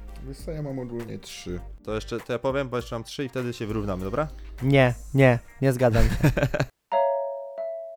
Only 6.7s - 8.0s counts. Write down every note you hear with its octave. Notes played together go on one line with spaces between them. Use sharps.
C#5 E5 F5 A#5
E5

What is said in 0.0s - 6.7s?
Wiesz co, ja mam ogólnie trzy. to jeszcze to ja powiem, bo jeszcze mam trzy i wtedy się wyrównamy, dobra? Nie, nie, nie zgadzam się.